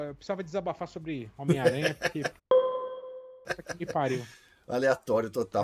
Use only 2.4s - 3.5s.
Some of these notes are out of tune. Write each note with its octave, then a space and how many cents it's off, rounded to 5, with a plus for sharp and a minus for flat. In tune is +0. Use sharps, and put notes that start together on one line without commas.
C5 -30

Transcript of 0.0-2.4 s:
Eu precisava desabafar sobre Homem-Aranha, porque